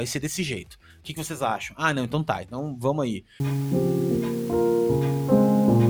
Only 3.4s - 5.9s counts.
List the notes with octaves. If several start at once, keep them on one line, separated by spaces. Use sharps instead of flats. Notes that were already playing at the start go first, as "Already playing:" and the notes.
Already playing: C#3
F3 C4 G4
A#3
F4 A#4
C#3
G#3 C4
A#2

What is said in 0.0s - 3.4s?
ser desse jeito. O que, que vocês acham? Ah, não, então tá, então vamos aí.